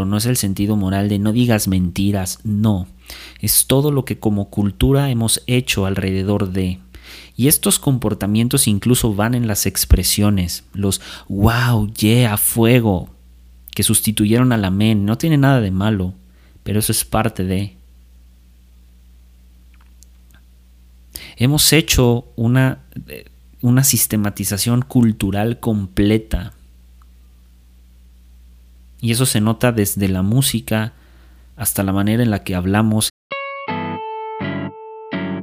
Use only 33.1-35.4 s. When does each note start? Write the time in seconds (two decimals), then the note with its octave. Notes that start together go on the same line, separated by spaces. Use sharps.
33.32 C#5
33.68 G2 E3 B3 E4 A4
34.41 G2 D3 F#3 C#4 E4
35.13 G2 D3 F#3 C#4 E4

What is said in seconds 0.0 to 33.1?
o no es el sentido moral de no digas mentiras, no, es todo lo que como cultura hemos hecho alrededor de. Y estos comportamientos incluso van en las expresiones, los wow, yeah, fuego, que sustituyeron al amén, no tiene nada de malo, pero eso es parte de. Hemos hecho una una sistematización cultural completa. Y eso se nota desde la música hasta la manera en la que hablamos,